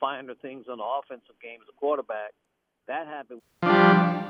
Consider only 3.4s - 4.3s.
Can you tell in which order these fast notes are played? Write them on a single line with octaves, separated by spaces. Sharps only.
F3 D4 G3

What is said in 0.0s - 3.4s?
finer things on the offensive game as a quarterback. That happened